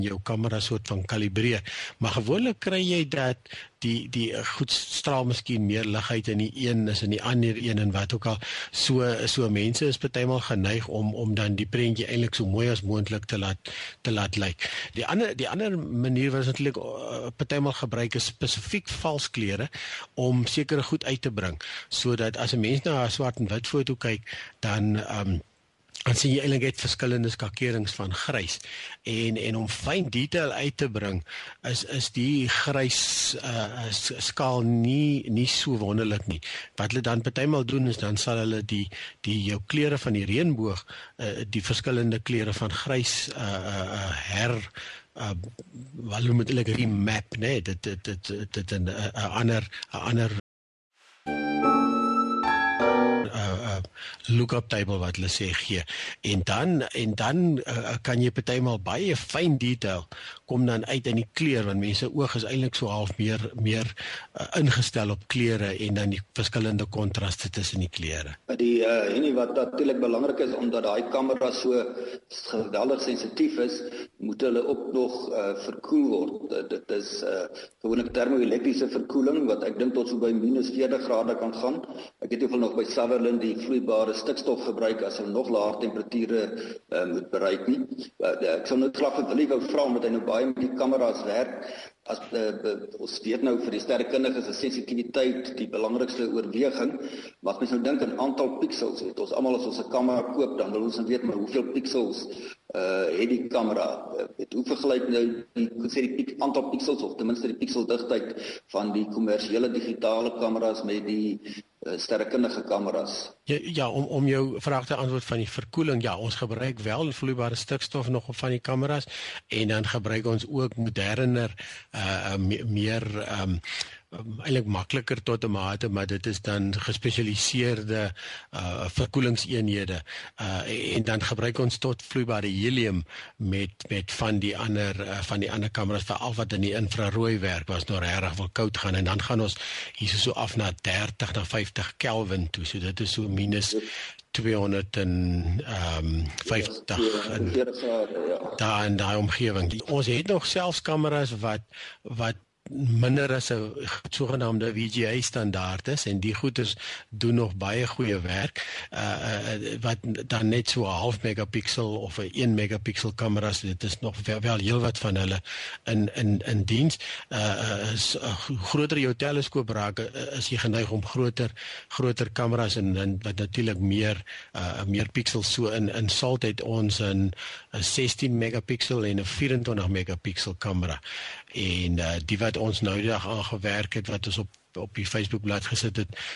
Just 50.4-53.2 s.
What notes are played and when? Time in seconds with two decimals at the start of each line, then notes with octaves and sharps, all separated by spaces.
51.27 D2 G5
51.62 A#2 C#4 A4 E6
52.43 G5 A5 G#6
52.80 B2 A#4 D5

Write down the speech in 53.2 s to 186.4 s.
uh, uh lookup table wat hulle sê gee en dan en dan uh, kan jy partymal baie fyn detail kom dan uit in die kleur want mense oog is eintlik so half meer meer uh, ingestel op kleure en dan die verskillende kontraste tussen die kleure. Die uh en wat natuurlik belangrik is omdat daai kamera so geweldig sensitief is, moet hulle ook nog uh verkoel word. Dit is uh gewoonlik termo-elektriese verkoeling wat ek dink tot so by -40 grade kan gaan. Ek het eenvoudig nog by Sutherland die vloeibare stikstof gebruik as hulle nog laer temperature uh, moet bereik nie. Uh, ek sou nou graag vir Willie wou vra omdat hy nou baie met die kameras werk as uh, ons weet nou vir die sterrekundiges is sensitiwiteit die belangrikste oorweging wat mens nou dink aan aantal pixels het ons almal as ons 'n kamera koop dan wil ons net weet maar hoeveel pixels uh het die kamera het hoe vergelyk nou die sê die piek aantal pixels of ten minste die pixeldigtheid van die kommersiële digitale kameras met die uh, sterrekundige kameras. Ja ja om om jou vraag te antwoord van die verkoeling ja ons gebruik wel vloeibare stikstof nog op van die kameras en dan gebruik ons ook moderner uh meer um um, eintlik makliker tot 'n mate maar dit is dan gespesialiseerde uh verkoelingseenhede uh en dan gebruik ons tot vloeibare helium met met van die ander uh, van die ander kameras veral wat in die infrarooi werk was nou regtig wil koud gaan en dan gaan ons hier so af na 30 na 50 Kelvin toe so dit is so minus 200 en ehm um, 50 en ja. daar in daai omgewing. Ons het nog selfs kameras wat wat minder as 'n sogenaamde VGA standaard is en die goeders doen nog baie goeie werk. Uh, uh wat dan net so 'n half megapixel of 'n 1 megapixel kameras dit is nog wel, wel heel wat van hulle in in in diens. Uh is uh, groter jou teleskoop raak uh, is jy geneig om groter groter kameras en, en wat natuurlik meer uh meer pixels so in in salt het ons 'n 16 megapixel en 'n 24 megapixel kamera. En uh, die ons nou die dag aangewerk het wat ons op op die Facebook bladsy gesit het